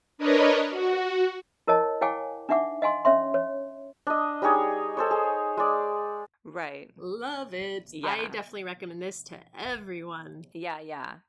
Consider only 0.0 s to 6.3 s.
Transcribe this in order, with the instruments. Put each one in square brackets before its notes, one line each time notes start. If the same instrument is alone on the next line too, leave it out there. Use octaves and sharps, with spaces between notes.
[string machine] D4 A#4 B4 C#5 D#5
F#4
[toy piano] E4 A#4 C#5 D#5 A5
E4 C#5 F5 G5 G#5 D6
D4 D#4 E5 F#5 D6
D#5 F5 G#5 C6
C#4 C#5 E5 C6
C#5
[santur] D4 D#5
G3 D#4 G#4 C#5
A4 C5 C#5
G#4
G#3 D5